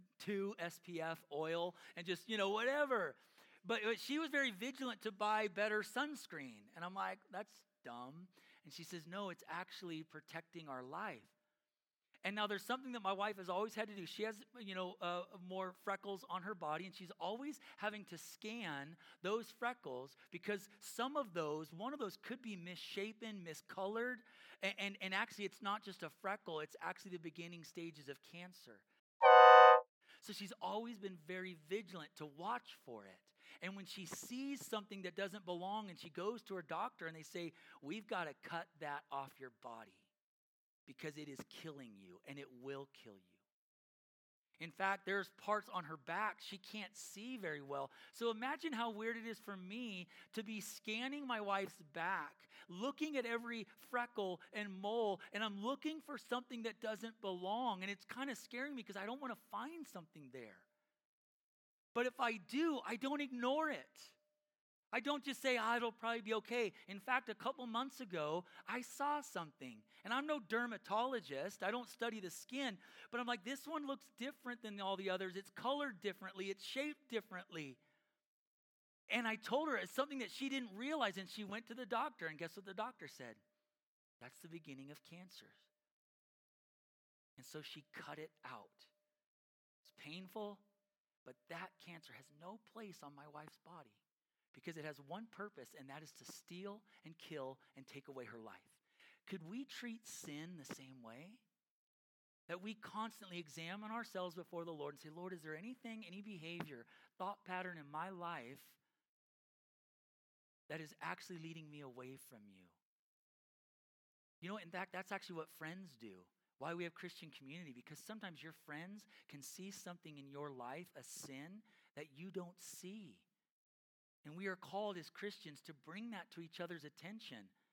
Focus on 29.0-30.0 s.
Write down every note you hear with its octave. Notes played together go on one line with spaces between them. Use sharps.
B4 C5 D#5 F#5 A5